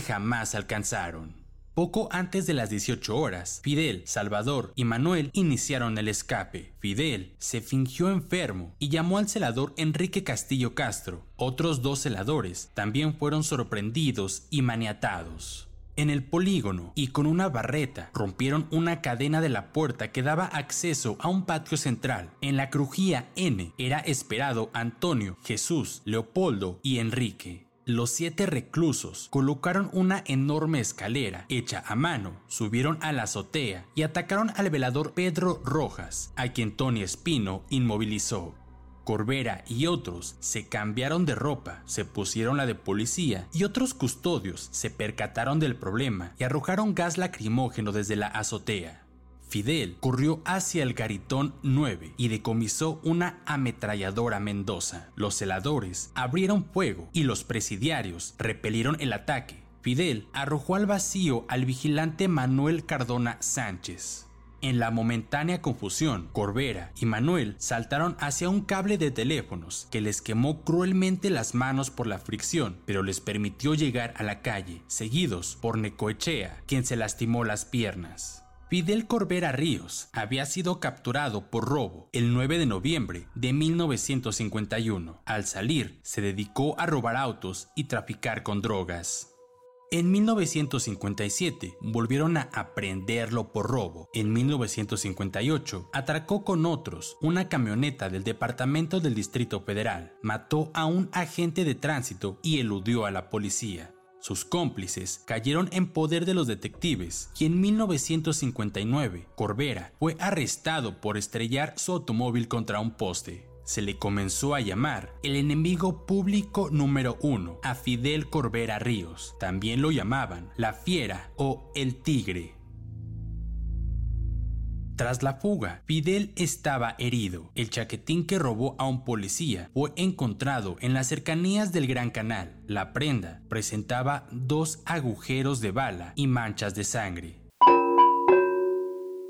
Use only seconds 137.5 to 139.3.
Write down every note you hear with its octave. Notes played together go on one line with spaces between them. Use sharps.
B5
C#4 F4 A#4 C#5 A#5
B5
F#4 C#5 A#5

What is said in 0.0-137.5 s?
jamás alcanzaron. Poco antes de las 18 horas, Fidel, Salvador y Manuel iniciaron el escape. Fidel se fingió enfermo y llamó al celador Enrique Castillo Castro. Otros dos celadores también fueron sorprendidos y maniatados. En el polígono y con una barreta rompieron una cadena de la puerta que daba acceso a un patio central. En la crujía N era esperado Antonio, Jesús, Leopoldo y Enrique. Los siete reclusos colocaron una enorme escalera hecha a mano, subieron a la azotea y atacaron al velador Pedro Rojas, a quien Tony Espino inmovilizó. Corbera y otros se cambiaron de ropa, se pusieron la de policía y otros custodios se percataron del problema y arrojaron gas lacrimógeno desde la azotea. Fidel corrió hacia el garitón 9 y decomisó una ametralladora Mendoza. Los celadores abrieron fuego y los presidiarios repelieron el ataque. Fidel arrojó al vacío al vigilante Manuel Cardona Sánchez. En la momentánea confusión, Corbera y Manuel saltaron hacia un cable de teléfonos que les quemó cruelmente las manos por la fricción, pero les permitió llegar a la calle, seguidos por Necoechea, quien se lastimó las piernas. Fidel Corbera Ríos había sido capturado por robo el 9 de noviembre de 1951. Al salir, se dedicó a robar autos y traficar con drogas. En 1957 volvieron a aprenderlo por robo. En 1958 atracó con otros una camioneta del Departamento del Distrito Federal, mató a un agente de tránsito y eludió a la policía. Sus cómplices cayeron en poder de los detectives y en 1959 Corbera fue arrestado por estrellar su automóvil contra un poste se le comenzó a llamar el enemigo público número uno a Fidel Corbera Ríos. También lo llamaban la fiera o el tigre. Tras la fuga, Fidel estaba herido. El chaquetín que robó a un policía fue encontrado en las cercanías del Gran Canal. La prenda presentaba dos agujeros de bala y manchas de sangre.